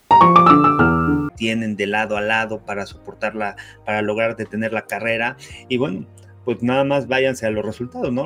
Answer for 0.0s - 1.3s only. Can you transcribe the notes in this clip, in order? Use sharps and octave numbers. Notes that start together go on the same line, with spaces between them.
A#5
F3 C#6
D6
E6
D3 D6
E6
E2 F6
D3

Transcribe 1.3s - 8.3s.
tienen de lado a lado para soportarla, para lograr detener la carrera. Y bueno, pues nada más váyanse a los resultados, ¿no?